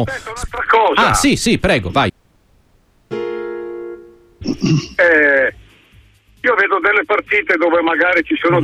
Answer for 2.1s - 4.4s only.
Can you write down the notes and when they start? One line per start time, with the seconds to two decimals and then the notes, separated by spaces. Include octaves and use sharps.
3.11 A3 F4 G#4 A#4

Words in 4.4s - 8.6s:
Eh, io vedo delle partite dove magari ci sono mm.